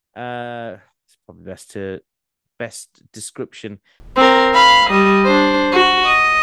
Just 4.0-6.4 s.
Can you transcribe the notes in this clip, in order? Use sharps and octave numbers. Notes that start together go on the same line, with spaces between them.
C4 A#4
F5 B5
G3 D#5
D4 C5
F#4
D#5